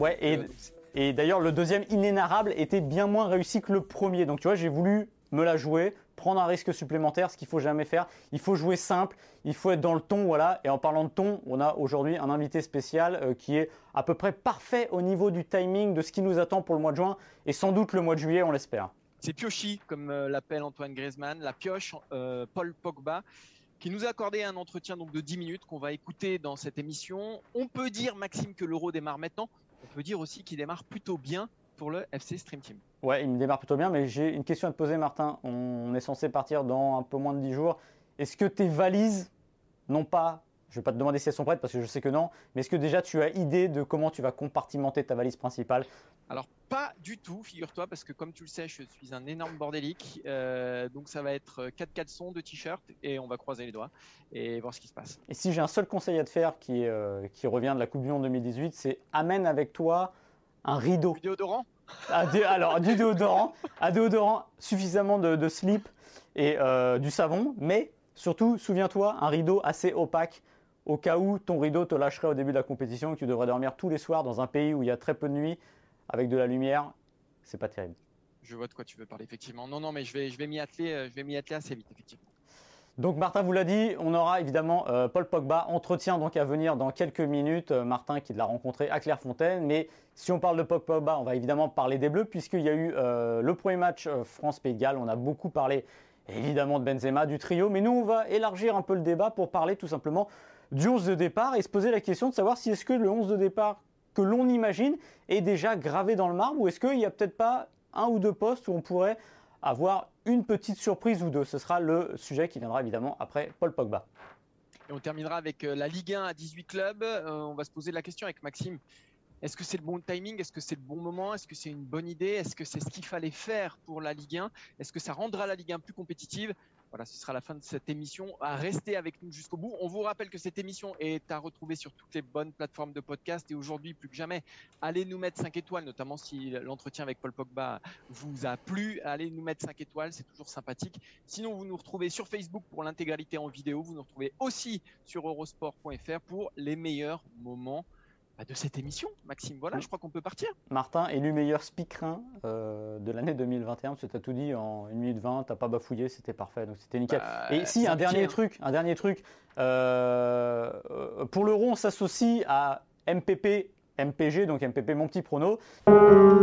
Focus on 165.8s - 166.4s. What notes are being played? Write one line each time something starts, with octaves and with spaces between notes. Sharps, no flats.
G#3
G3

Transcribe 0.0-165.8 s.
Ouais, et, euh, et d'ailleurs, le deuxième inénarrable était bien moins réussi que le premier. Donc, tu vois, j'ai voulu me la jouer, prendre un risque supplémentaire, ce qu'il faut jamais faire. Il faut jouer simple, il faut être dans le ton, voilà. Et en parlant de ton, on a aujourd'hui un invité spécial euh, qui est à peu près parfait au niveau du timing de ce qui nous attend pour le mois de juin et sans doute le mois de juillet, on l'espère. C'est Piochi, comme euh, l'appelle Antoine Griezmann, la pioche, euh, Paul Pogba qui nous a accordé un entretien donc de 10 minutes qu'on va écouter dans cette émission. On peut dire, Maxime, que l'euro démarre maintenant. On peut dire aussi qu'il démarre plutôt bien pour le FC Stream Team. Ouais, il me démarre plutôt bien, mais j'ai une question à te poser, Martin. On est censé partir dans un peu moins de 10 jours. Est-ce que tes valises n'ont pas, je ne vais pas te demander si elles sont prêtes parce que je sais que non, mais est-ce que déjà tu as idée de comment tu vas compartimenter ta valise principale? Alors pas du tout, figure-toi, parce que comme tu le sais, je suis un énorme bordélique. Euh, donc ça va être 4 caleçons, 2 t-shirts et on va croiser les doigts et voir ce qui se passe. Et si j'ai un seul conseil à te faire qui, euh, qui revient de la Coupe du Monde 2018, c'est amène avec toi un rideau. Du déodorant? Alors, du déodorant, un déodorant, suffisamment de, slip et euh, du savon, mais surtout, souviens-toi, un rideau assez opaque au cas où ton rideau te lâcherait au début de la compétition et que tu devrais dormir tous les soirs dans un pays où il y a très peu de nuit avec de la lumière. C'est pas terrible. Je vois de quoi tu veux parler, effectivement. Non, non, mais je vais, je vais m'y atteler, euh, je vais m'y atteler assez vite, effectivement. Donc Martin vous l'a dit, on aura évidemment euh, Paul Pogba, entretien donc à venir dans quelques minutes. Euh, Martin qui l'a rencontré à Clairefontaine. Mais si on parle de Pogba, on va évidemment parler des Bleus puisqu'il y a eu euh, le premier match France-Pays. On a beaucoup parlé évidemment de Benzema, du trio. Mais nous on va élargir un peu le débat pour parler tout simplement du 11 de départ et se poser la question de savoir si est-ce que le 11 de départ que l'on imagine est déjà gravé dans le marbre ou est-ce qu'il n'y a peut-être pas un ou deux postes où on pourrait avoir une petite surprise ou deux. Ce sera le sujet qui viendra évidemment après Paul Pogba. Et on terminera avec euh, la Ligue 1 à 18 clubs. Euh, on va se poser la question avec Maxime. Est-ce que c'est le bon timing? Est-ce que c'est le bon moment? Est-ce que c'est une bonne idée? Est-ce que c'est ce qu'il fallait faire pour la Ligue 1 Est-ce que ça rendra la Ligue 1 plus compétitive? Voilà, ce sera la fin de cette émission. À rester avec nous jusqu'au bout. On vous rappelle que cette émission est à retrouver sur toutes les bonnes plateformes de podcast et aujourd'hui plus que jamais, allez nous mettre 5 étoiles, notamment si l'entretien avec Paul Pogba vous a plu. Allez nous mettre 5 étoiles, c'est toujours sympathique. Sinon, vous nous retrouvez sur Facebook pour l'intégralité en vidéo. Vous nous retrouvez aussi sur eurosport.fr pour les meilleurs moments bah, de cette émission, Maxime. Voilà, je crois qu'on peut partir. Martin, élu meilleur speaker euh, de l'année 2021, parce que tu as tout dit en 1 minute 20, tu pas bafouillé, c'était parfait, donc c'était nickel. Bah, Et si, un dernier, truc, un dernier truc, euh, euh, pour l'euro, on s'associe à MPP, MPG, donc MPP, mon petit prono.